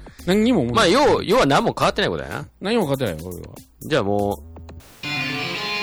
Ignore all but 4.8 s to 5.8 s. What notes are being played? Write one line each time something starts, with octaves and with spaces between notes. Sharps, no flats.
D3 F4
C3 F4
D3
F3 E4
G#3 F4